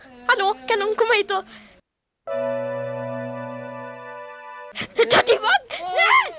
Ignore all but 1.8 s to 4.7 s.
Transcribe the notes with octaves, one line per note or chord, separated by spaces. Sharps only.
B2 B3 B4 C#5 D5 E5 A5